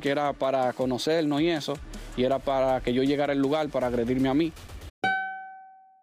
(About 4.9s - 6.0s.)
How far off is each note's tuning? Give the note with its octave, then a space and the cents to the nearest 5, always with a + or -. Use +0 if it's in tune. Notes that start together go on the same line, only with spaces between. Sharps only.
G5 -45